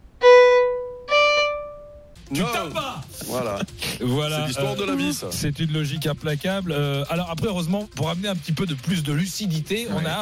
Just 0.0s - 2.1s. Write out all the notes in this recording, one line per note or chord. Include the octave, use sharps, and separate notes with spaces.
B4
D5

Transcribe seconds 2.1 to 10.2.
tu t'en vas. Voilà. Voilà. C'est l'histoire de la vie, ça. C'est une logique implacable. Euh, alors après, heureusement, pour amener un petit peu de plus de lucidité, on a